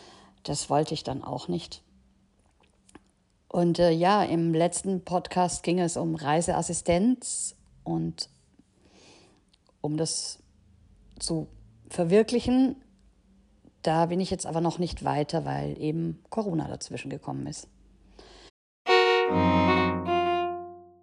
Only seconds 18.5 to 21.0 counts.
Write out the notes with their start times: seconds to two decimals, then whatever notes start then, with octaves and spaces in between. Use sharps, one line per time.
18.87 F#4 A#4
19.27 F#2 F3 C4 D#4
19.67 F#4
20.07 F4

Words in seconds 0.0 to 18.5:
das wollte ich dann auch nicht. Und äh, ja, im letzten Podcast ging es um Reiseassistenz und um das zu verwirklichen. Da bin ich jetzt aber noch nicht weiter, weil eben Corona dazwischen gekommen ist.